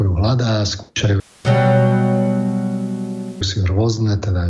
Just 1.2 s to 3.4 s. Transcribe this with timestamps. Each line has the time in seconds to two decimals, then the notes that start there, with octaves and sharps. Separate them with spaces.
1.45 B2 F#3 G3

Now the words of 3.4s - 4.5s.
si rôzne teda